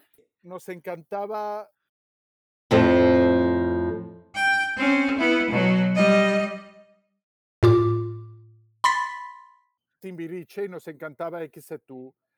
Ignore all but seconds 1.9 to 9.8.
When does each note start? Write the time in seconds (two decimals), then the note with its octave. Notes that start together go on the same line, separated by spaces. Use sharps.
2.71 F2 A2 F3 C4 A4
4.35 G5
4.77 C4 C#4
5.18 B3 E4
5.50 B2 F#3
5.95 G3 D#5
7.63 A2 F4 D6
8.84 B5 C6 A6 B6